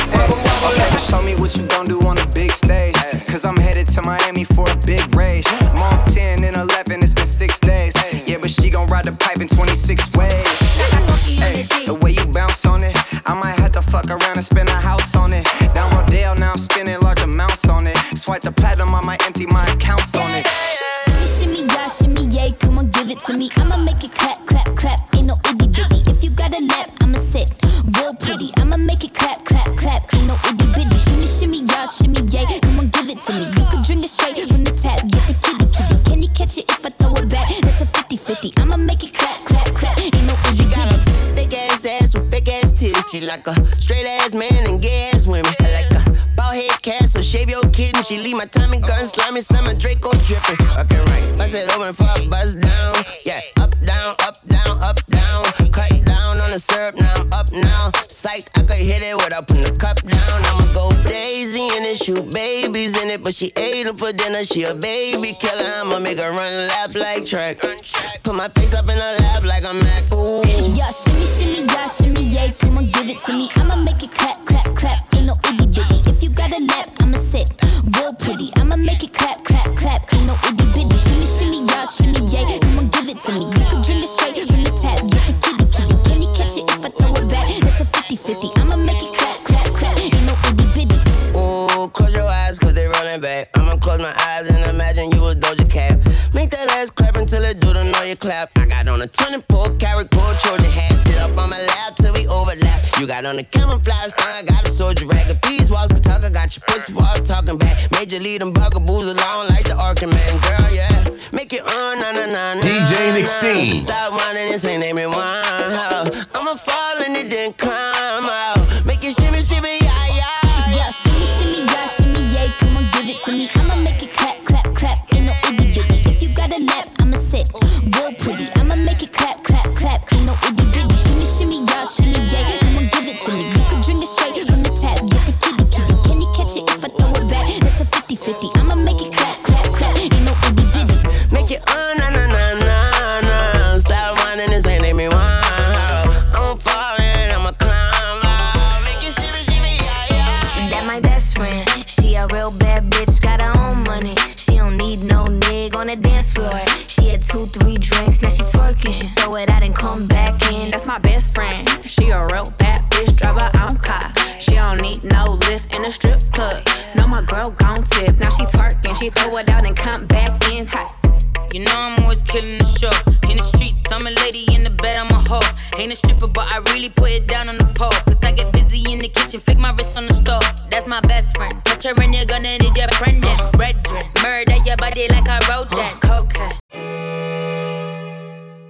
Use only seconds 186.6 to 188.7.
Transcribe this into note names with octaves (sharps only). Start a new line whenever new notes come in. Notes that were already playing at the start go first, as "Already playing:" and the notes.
E3 G#4 D5